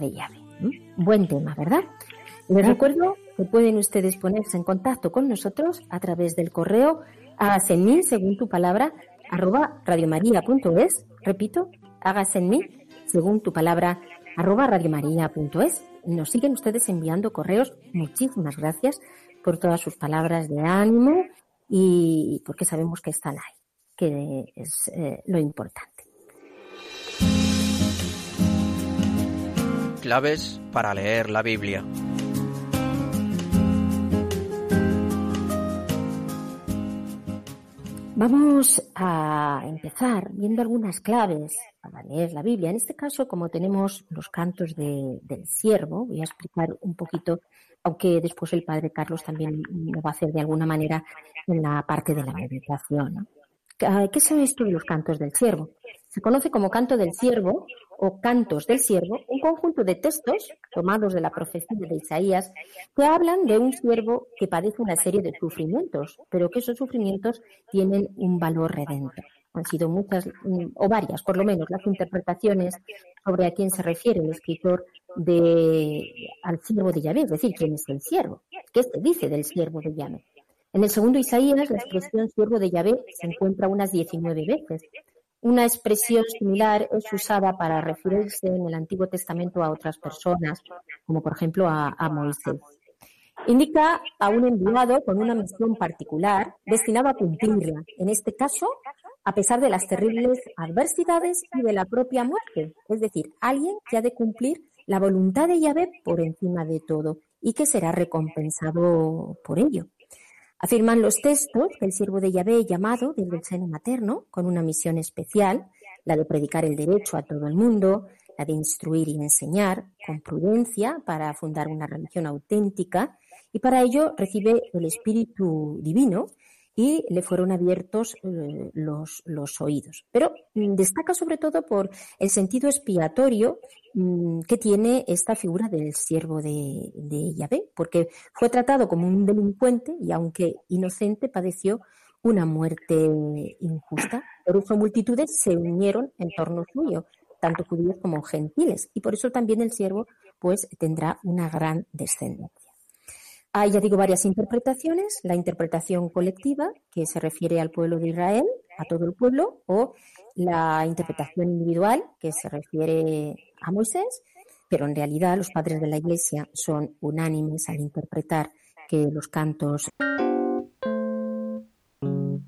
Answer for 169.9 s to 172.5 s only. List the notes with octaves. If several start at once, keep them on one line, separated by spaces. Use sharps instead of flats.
C#4 D5 F6 G6 A#6
B3 D4 F4 G4 C5 F#5
A3 C5
C#3 F#3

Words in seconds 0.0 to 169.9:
de llave. Buen tema, ¿verdad? Les recuerdo que pueden ustedes ponerse en contacto con nosotros a través del correo hágase en mí, según tu palabra, arroba radiomaria.es. Repito, hágase en mí, según tu palabra, arroba radiomaria.es. Nos siguen ustedes enviando correos. Muchísimas gracias por todas sus palabras de ánimo y porque sabemos que están ahí, que es eh, lo importante. Claves para leer la Biblia. Vamos a empezar viendo algunas claves para leer la Biblia. En este caso, como tenemos los cantos del siervo, voy a explicar un poquito aunque después el padre Carlos también lo va a hacer de alguna manera en la parte de la meditación. ¿Qué sabe esto de los cantos del siervo? Se conoce como canto del siervo o cantos del siervo, un conjunto de textos tomados de la profecía de Isaías que hablan de un siervo que padece una serie de sufrimientos, pero que esos sufrimientos tienen un valor redentor. Han sido muchas mm, o varias, por lo menos, las interpretaciones sobre a quién se refiere el escritor de, al siervo de Yahvé, es decir, quién es el siervo, qué se dice del siervo de Yahvé. En el segundo Isaías, la expresión siervo de Yahvé se encuentra unas 19 veces. Una expresión similar es usada para referirse en el Antiguo Testamento a otras personas, como por ejemplo a, a Moisés. Indica a un enviado con una misión particular destinado a cumplirla. En este caso, a pesar de las terribles adversidades y de la propia muerte, es decir, alguien que ha de cumplir la voluntad de Yahvé por encima de todo y que será recompensado por ello. Afirman los textos que el siervo de Yahvé llamado desde el seno materno con una misión especial, la de predicar el derecho a todo el mundo, la de instruir y enseñar con prudencia para fundar una religión auténtica y para ello recibe el Espíritu Divino y le fueron abiertos eh, los, los, oídos. Pero mm, destaca sobre todo por el sentido expiatorio mm, que tiene esta figura del siervo de, de Yahvé, porque fue tratado como un delincuente y aunque inocente padeció una muerte injusta. Por multitudes se unieron en torno suyo, tanto judíos como gentiles, y por eso también el siervo pues tendrá una gran descendencia. Hay, ya digo, varias interpretaciones. La interpretación colectiva, que se refiere al pueblo de Israel, a todo el pueblo, o la interpretación individual, que se refiere a Moisés, pero en realidad los padres de la Iglesia son unánimes al interpretar que los cantos